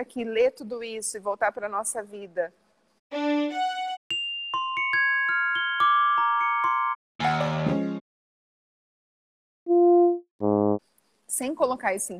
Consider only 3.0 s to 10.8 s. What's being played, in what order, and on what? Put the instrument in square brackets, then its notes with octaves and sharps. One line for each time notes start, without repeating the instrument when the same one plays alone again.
[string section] D4
F#5
[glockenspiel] F7
C6
C#7
G#6
F6
G7
D6
A#5
C#7
C6
[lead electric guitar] D#2 [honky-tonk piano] F#5 G#5
[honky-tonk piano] D5
F3 G#3 C#4
[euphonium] F4
G#2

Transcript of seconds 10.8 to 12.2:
sem colocar isso em